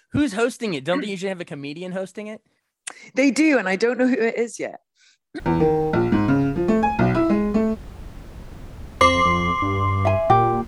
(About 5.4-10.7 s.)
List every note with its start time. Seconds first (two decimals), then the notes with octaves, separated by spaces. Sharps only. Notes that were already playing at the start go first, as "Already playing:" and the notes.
5.46 E2
5.60 D#3
5.93 A#1
6.12 G#2
6.28 C#3
6.56 F3
6.68 A3
6.83 G#5
6.99 B1
7.15 E4
7.30 G#3
7.54 A3
9.01 F2 C5 C6 D6 C7
9.25 F2
9.62 G2
10.05 E5 G#5
10.30 A#2 G4